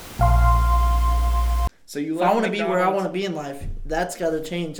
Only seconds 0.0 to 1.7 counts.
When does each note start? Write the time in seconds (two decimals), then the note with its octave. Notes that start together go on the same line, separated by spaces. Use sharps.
0.19 A#1 F5 C6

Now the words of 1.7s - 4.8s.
So you If I want to be where I want to be in life, that's got to change.